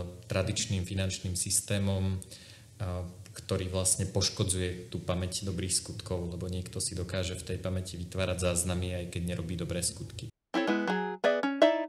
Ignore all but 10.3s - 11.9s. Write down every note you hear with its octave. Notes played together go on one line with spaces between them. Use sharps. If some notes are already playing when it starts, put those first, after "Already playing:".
C4 E4 A4 C#5
G#3 B3 E4
F#3 G#4
B3 G#4 D5 E5
C#4
D#4 E4 D5 E5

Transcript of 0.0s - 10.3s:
tradičným finančným systémom, ktorý vlastne poškodzuje tú pamäť dobrých skutkov, lebo niekto si dokáže v tej pamäti vytvárať záznamy, aj keď nerobí dobré skutky.